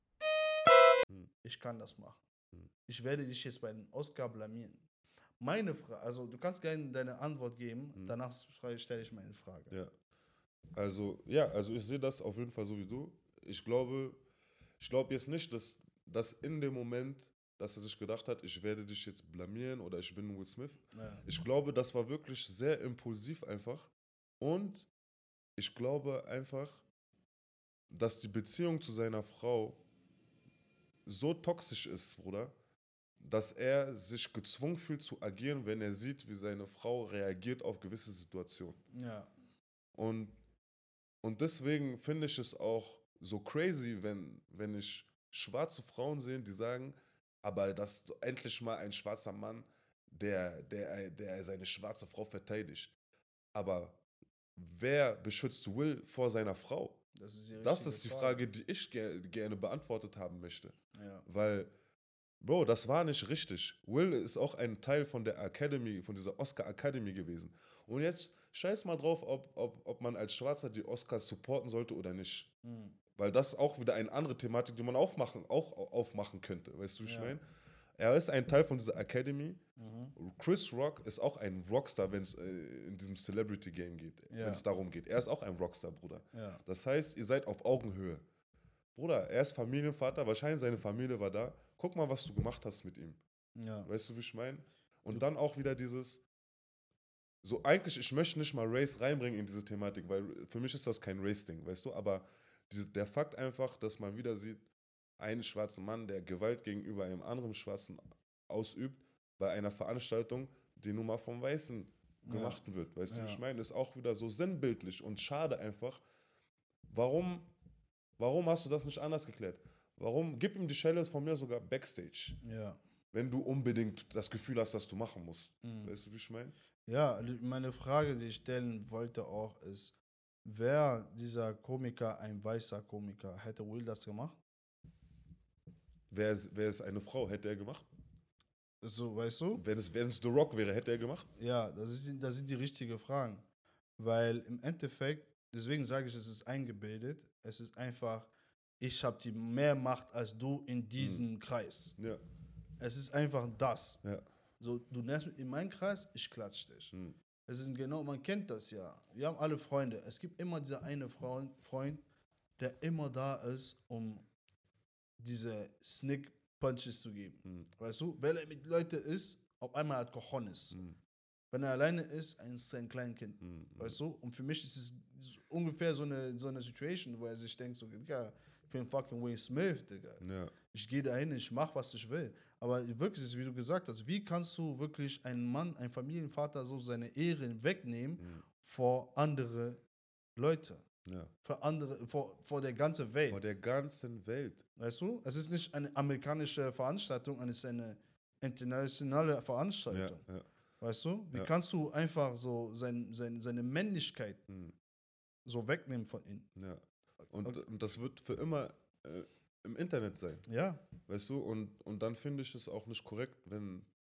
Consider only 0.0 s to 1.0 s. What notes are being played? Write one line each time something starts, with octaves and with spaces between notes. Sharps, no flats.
D#5
B4 C5 E5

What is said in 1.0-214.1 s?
Hm. Ich kann das machen. Hm. Ich werde dich jetzt bei den Oscar blamieren. Meine Frage, also du kannst gerne deine Antwort geben, Hm. danach stelle ich meine Frage. Ja. Also, ja, also ich sehe das auf jeden Fall so wie du. Ich glaube, ich glaube jetzt nicht, dass, dass in dem Moment, dass er sich gedacht hat, ich werde dich jetzt blamieren oder ich bin Will Smith. Ja. Ich glaube, das war wirklich sehr impulsiv einfach. Und ich glaube einfach, dass die Beziehung zu seiner Frau so toxisch ist, Bruder, dass er sich gezwungen fühlt zu agieren, wenn er sieht, wie seine Frau reagiert auf gewisse Situationen. ja. Und, und deswegen finde ich es auch so crazy, wenn, wenn ich schwarze Frauen sehe, die sagen, aber das ist doch endlich mal ein schwarzer Mann, der, der, der seine schwarze Frau verteidigt. Aber wer beschützt Will vor seiner Frau? Das ist die, Das ist die Frage, die ich ger gerne beantwortet haben möchte. Ja. Weil, Bro, das war nicht richtig. Will ist auch ein Teil von der Academy, von dieser Oscar Academy gewesen. Und jetzt scheiß mal drauf, ob, ob, ob man als Schwarzer die Oscars supporten sollte oder nicht. Hm. Weil das ist auch wieder eine andere Thematik, die man aufmachen, auch aufmachen könnte. Weißt du, wie ich Ja. meine? Er ist ein Teil von dieser Academy. Mhm. Chris Rock ist auch ein Rockstar, wenn es äh, in diesem Celebrity Game geht, Ja. wenn es darum geht. Er ist auch ein Rockstar, Bruder. Ja. Das heißt, ihr seid auf Augenhöhe. Bruder, er ist Familienvater, wahrscheinlich seine Familie war da. Guck mal, was du gemacht hast mit ihm. Weißt du, wie ich meine? Und dann auch wieder dieses, so eigentlich, ich möchte nicht mal Race reinbringen in diese Thematik, weil für mich ist das kein Race-Ding, weißt du? Aber der Fakt einfach, dass man wieder sieht, einen schwarzen Mann, der Gewalt gegenüber einem anderen Schwarzen ausübt, bei einer Veranstaltung, die nun mal vom Weißen gemacht wird, weißt du, wie Ja. ich meine? Ist auch wieder so sinnbildlich und schade einfach. Warum, warum hast du das nicht anders geklärt? Warum, gib ihm die Schelle von mir sogar Backstage Ja. wenn du unbedingt das Gefühl hast, dass du machen musst. Mhm. Weißt du, wie ich meine? Ja, meine Frage, die ich stellen wollte auch, ist, wäre dieser Komiker ein weißer Komiker, hätte Will das gemacht? Wäre es, wär es eine Frau, hätte er gemacht. So, weißt du? Wenn es, wenn es The Rock wäre, hätte er gemacht. Ja, das, ist, das sind die richtigen Fragen. Weil im Endeffekt, deswegen sage ich, es ist eingebildet. Es ist einfach, ich habe die mehr Macht als du in diesem Kreis. Ja, Es ist einfach das. ja. So, du nennst mich in meinen Kreis, ich klatsch dich. Hm. Es ist genau, man kennt das ja. Wir haben alle Freunde. Es gibt immer dieser eine Freund, der immer da ist, um diese Snick Punches zu geben. Hm. Weißt du, weil er mit Leuten ist, auf einmal hat Cojones. Hm. Wenn er alleine ist, ein ist ein Kleinkind. Hm. Weißt du? Und für mich ist es ungefähr so eine, so eine Situation, wo er sich denkt, so, Digga, ich bin fucking Will Smith, Digga. Ja, Ich gehe dahin, ich mache, was ich will. Aber wirklich, wie du gesagt hast, wie kannst du wirklich einen Mann, einen Familienvater so seine Ehre wegnehmen Hm. vor andere Leute? ja. Vor andere, vor, vor der ganzen Welt. Vor der ganzen Welt. Weißt du? Es ist nicht eine amerikanische Veranstaltung, es ist eine internationale Ja, Veranstaltung. ja. Weißt du? Wie Ja. kannst du einfach so sein, sein, seine Männlichkeit Hm. so wegnehmen von ihm? ja. Und, Okay. und das wird für immer äh, im Internet sein. Ja. Weißt du? Und, und dann finde ich es auch nicht korrekt, wenn,